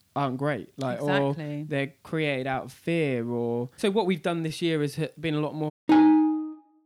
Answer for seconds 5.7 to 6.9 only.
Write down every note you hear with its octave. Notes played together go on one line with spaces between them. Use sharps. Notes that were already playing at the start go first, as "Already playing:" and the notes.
D#4 G#5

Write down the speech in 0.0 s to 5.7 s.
aren't great, like Exactly. or they're created out of fear, or so what we've done this year has been a lot more